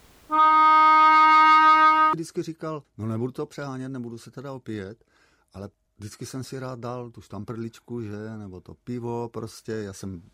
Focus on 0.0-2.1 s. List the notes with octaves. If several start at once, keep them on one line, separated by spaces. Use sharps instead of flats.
D#4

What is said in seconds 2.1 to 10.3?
vždycky říkal, no nebudu to přehánět, nebudu se teda opíjet, ale vždycky jsem si rád dal tu štamprličku, že, nebo to pivo prostě. Já jsem